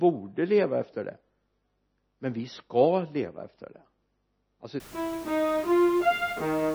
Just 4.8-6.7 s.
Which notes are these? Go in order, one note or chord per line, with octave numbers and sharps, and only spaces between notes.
E4
D#4
F4
F5
D#3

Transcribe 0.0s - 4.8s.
borde leva efter det. Men vi ska leva efter det. Alltså